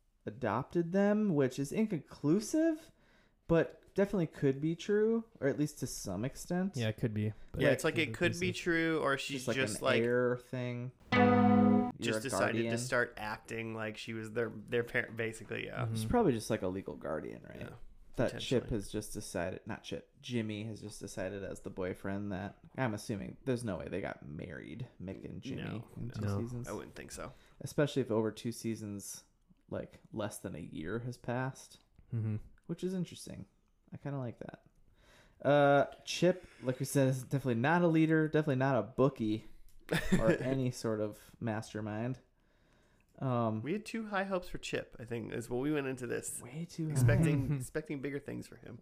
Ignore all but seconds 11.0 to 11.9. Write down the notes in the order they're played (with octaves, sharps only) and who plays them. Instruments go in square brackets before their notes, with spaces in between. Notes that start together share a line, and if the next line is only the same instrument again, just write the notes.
[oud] G#2 B3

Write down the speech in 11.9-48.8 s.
You're just decided guardian. to start acting like she was their their parent, basically. Yeah. Mhm. It's probably just like a legal guardian, right? Yeah. that Chip has just decided, not Chip, Jimmy has just decided as the boyfriend that I'm assuming there's no way they got married, Mick and Jimmy, No, in no. two No. seasons. I wouldn't think so. Especially if over two seasons, like less than a year has passed, Mhm. which is interesting. I kind of like that. Uh, Chip, like we said, is definitely not a leader, definitely not a bookie or any sort of mastermind. Um, We had too high hopes for Chip. I think is what we went into this way too high. expecting expecting bigger things for him.